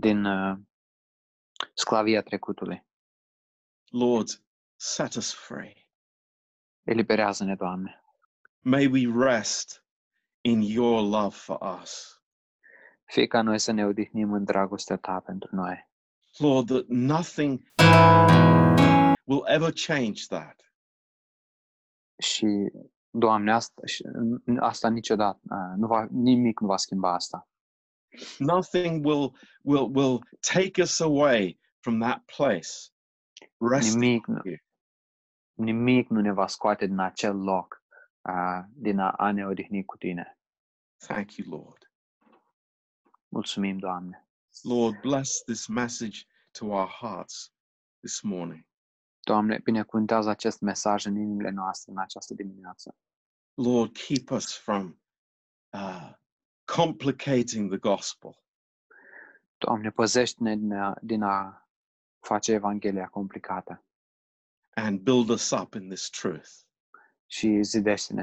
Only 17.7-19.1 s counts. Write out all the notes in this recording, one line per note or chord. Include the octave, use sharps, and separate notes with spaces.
G#2 E3 E4
E4
E2 B2
F#2 E3 C#4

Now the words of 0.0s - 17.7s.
din uh, sclavia trecutului. Lord, set us free. Eliberează-ne, Doamne! May we rest in your love for us. Fie ca noi să ne odihnim în dragostea Ta pentru noi. Lord, that nothing